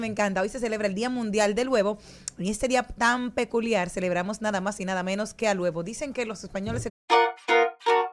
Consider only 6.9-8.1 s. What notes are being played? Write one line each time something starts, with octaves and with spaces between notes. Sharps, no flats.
F4 A#4 D5 F#5
B3 F4 A#4
D4 F#4 A#4